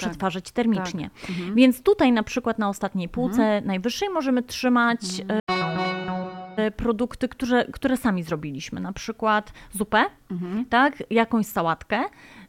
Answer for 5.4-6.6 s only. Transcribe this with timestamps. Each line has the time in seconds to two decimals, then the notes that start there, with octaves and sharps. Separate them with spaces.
5.48 F#3 F#4
5.61 E3
5.76 F#3 F#4
6.08 F#3